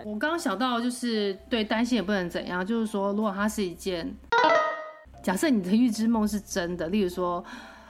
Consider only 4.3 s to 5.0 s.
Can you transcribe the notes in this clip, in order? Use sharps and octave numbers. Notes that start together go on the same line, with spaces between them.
A#4
B4
D#4
E5
D#5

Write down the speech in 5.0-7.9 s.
假设你的预知梦是真的，例如说